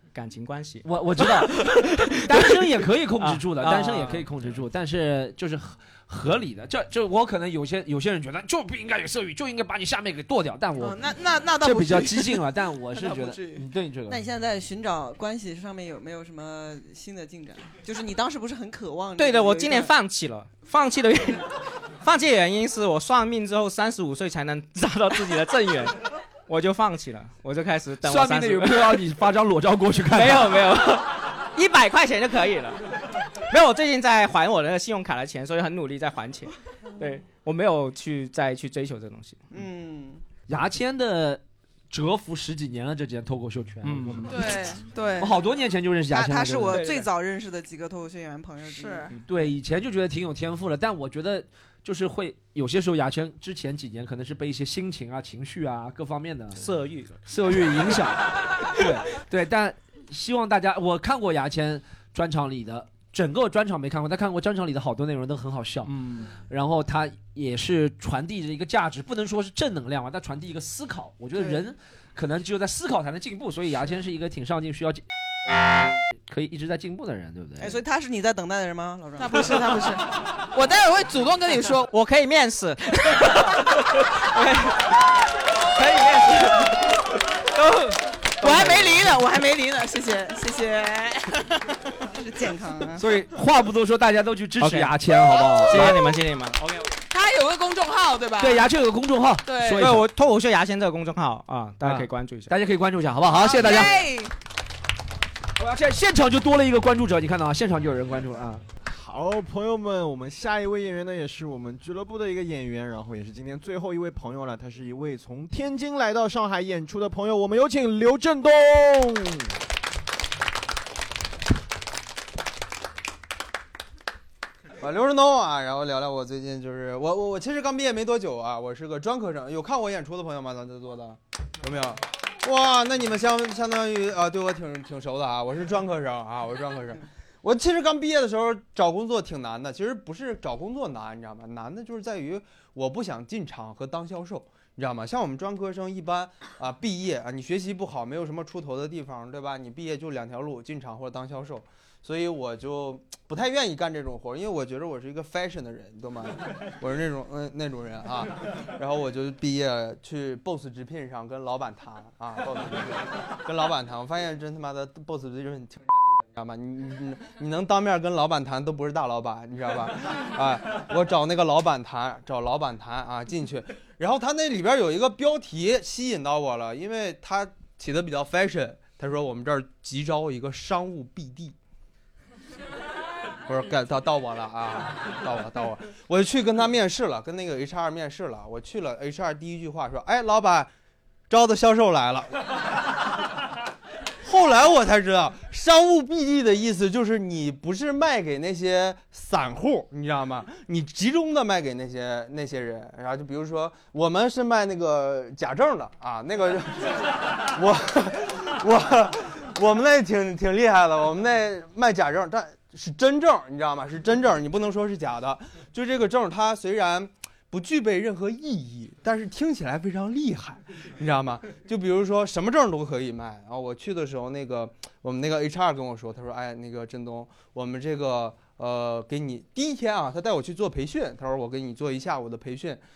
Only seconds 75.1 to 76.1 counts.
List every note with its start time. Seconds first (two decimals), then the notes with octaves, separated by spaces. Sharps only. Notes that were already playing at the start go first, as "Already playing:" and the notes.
Already playing: F#5
75.47 F2 C3 F3 C4 F5